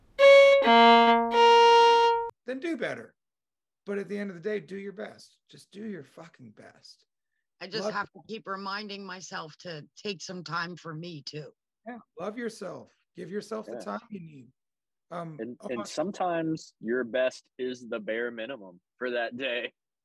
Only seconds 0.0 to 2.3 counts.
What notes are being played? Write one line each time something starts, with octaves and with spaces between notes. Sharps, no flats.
C#5
A#3
A#4